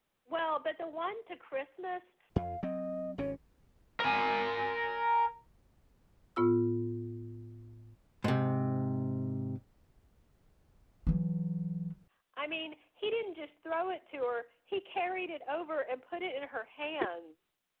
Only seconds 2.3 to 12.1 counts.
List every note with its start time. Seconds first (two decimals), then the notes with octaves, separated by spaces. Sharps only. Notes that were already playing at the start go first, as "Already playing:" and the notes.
2.36 F2 F5
2.63 F#3 C4 D#5
3.18 G#1 C3 C#4 C#5
4.00 A#4 G#5
6.36 A2 B3 F4 E6
8.24 G#2 C3
11.07 E3 F#3